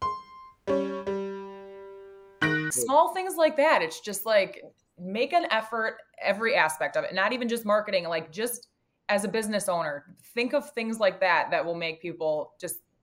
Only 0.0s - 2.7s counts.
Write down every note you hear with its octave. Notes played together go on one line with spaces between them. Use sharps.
C6
G3 C#4
G3
D#3 F#6 A#6 D7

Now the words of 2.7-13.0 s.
small things like that. It's just like make an effort every aspect of it, not even just marketing. Like just as a business owner, think of things like that that will make people just